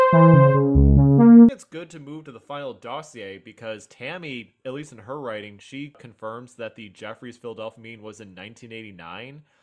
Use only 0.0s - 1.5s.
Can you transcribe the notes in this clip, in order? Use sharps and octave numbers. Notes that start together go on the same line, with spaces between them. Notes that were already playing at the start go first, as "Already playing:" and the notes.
Already playing: C5
E3
C#3
C#3
C#2
C#3
A#3